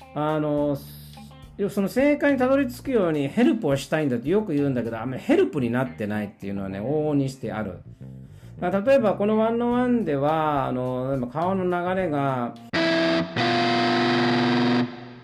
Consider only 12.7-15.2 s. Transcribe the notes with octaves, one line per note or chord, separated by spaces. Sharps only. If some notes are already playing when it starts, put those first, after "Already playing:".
F2 E4
B2 F4